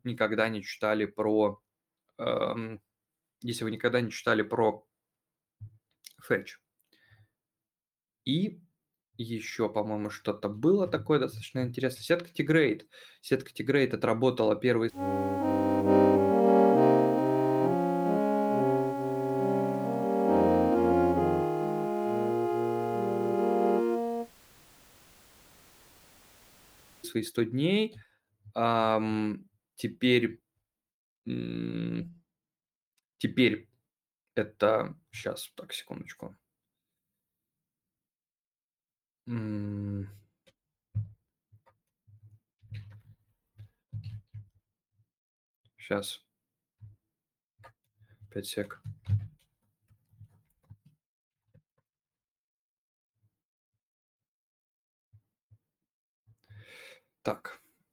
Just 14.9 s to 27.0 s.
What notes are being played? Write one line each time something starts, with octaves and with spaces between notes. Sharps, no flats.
G2 C#4
G2 C4 D#4
G3 C4 D#4
C#4
A#3
C#4
C3 C4 D#4
C3
F3 C#4
G#3
C3
C3
G3
A#3
F2 C4 D#4
F2 C#4 F4
D#3 F4 G#4
G#3
A#2
A#2
G3
A#3